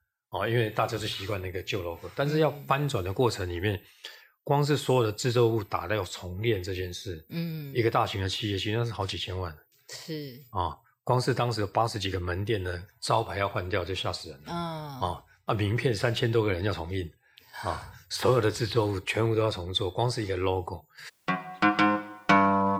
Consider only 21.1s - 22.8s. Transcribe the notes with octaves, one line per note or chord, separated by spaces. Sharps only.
F#2
G#2
G#2
G2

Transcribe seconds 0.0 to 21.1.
哦，因为大家是习惯那个旧 logo，但是要翻转的过程里面，光是所有的制作物打掉重练这件事，嗯，一个大型的企业其实那是好几千万，是。啊、哦，光是当时有八十几个门店的招牌要换掉就吓死人了，啊、哦，啊，名片三千多个人要重印，啊、哦，所有的制作物全部都要重做，光是一个 logo，